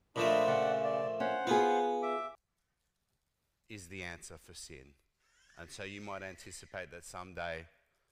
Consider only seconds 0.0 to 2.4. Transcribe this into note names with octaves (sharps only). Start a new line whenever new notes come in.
A#2 F3 A3 D4 D#5 B5
C#3 D5 F#5
D5
C#4 C5 F#5
B3 F4 G#4
E5 D6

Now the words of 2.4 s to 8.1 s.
is the answer for sin. And so you might anticipate that someday